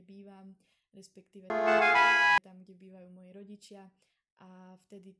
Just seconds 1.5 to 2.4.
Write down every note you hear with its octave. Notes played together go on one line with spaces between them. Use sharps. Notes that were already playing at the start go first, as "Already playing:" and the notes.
Already playing: A3 F4 G#4
F#5 A5
F5 G#5
G#5 B5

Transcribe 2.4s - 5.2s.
tam, kde bývajú moji rodičia a vtedy